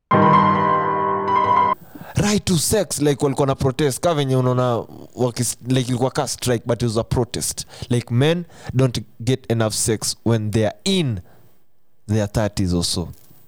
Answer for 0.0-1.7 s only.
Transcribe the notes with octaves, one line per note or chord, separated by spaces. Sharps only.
G2 D#3 G3 C6
B5
C6
B5
B5
C6
B5
C6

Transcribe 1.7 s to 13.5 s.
right to sex like walikuwa na protest. Ka venye unaona like ilikuwa ka strike but it was a protest. Like men don't get enough sex when they are in their 30s or so.